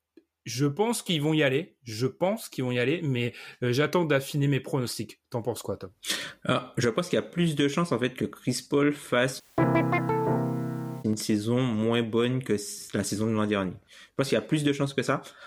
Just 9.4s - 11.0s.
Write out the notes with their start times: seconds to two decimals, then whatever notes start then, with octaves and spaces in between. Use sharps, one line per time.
9.58 C3 E3 A#3 E4
9.75 E4
9.92 F4
10.09 A4
10.27 C3 E3 A#3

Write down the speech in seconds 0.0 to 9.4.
je pense qu'ils vont y aller. Je pense qu'ils vont y aller, mais euh, j'attends d'affiner mes pronostics. T'en penses quoi, Tom? Ah, Je pense qu'il y a plus de chances en fait que Chris Paul fasse